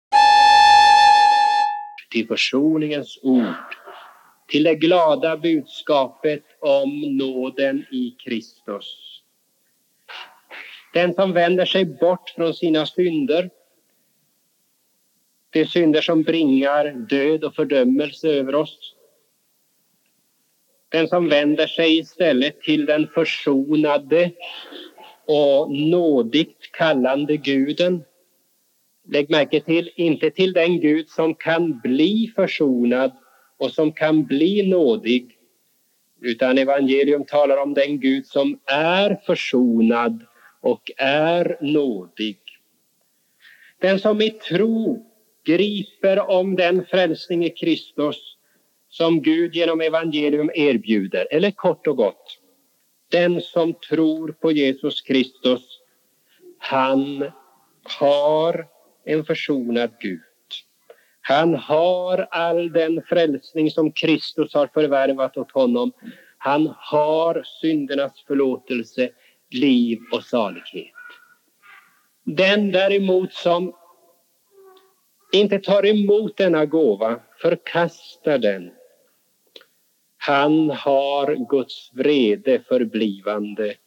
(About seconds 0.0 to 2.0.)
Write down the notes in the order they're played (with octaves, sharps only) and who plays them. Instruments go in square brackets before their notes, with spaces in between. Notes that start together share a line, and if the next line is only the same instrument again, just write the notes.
[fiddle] G#5 A5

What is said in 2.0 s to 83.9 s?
till försoningens ord, till det glada budskapet om nåden i Kristus den som vänder sig bort från sina synder, de synder som bringar död och fördömelse över oss. Den som vänder sig istället till den försonade och nådigt kallande guden. Lägg märke till, inte till den Gud som kan bli försonad och som kan bli nådig, utan evangelium talar om den Gud som är försonad och är nådig. Den som i tro griper om den frälsning i Kristus som Gud genom evangelium erbjuder, eller kort och gott, den som tror på Jesus Kristus, han har en försonad Gud. Han har all den frälsning som Kristus har förvärvat åt honom. Han har syndernas förlåtelse liv och salighet. Den däremot som inte tar emot denna gåva, förkastar den. Han har Guds vrede förblivande